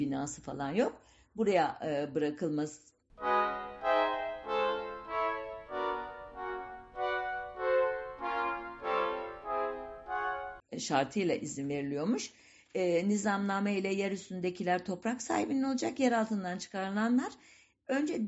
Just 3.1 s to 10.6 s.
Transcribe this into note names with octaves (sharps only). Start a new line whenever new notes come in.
G#3 C#4 F#4 B4 D#5
D#4 G#4 C5 E5 G5
G#3 C#4 F4 A4 C5
E4 A4 C#5 E5
B3 D4 F#4 A#4 D5
A#3 C#4 F#4
F#4 B4 D5 F#5
F#4 A4 C5
A#3 C#4 F4
G3 C4 F4 A4 C#5
C4 E4 G#4
F4 G#4 C#5 F#5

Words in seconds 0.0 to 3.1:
binası falan yok. Buraya bırakılması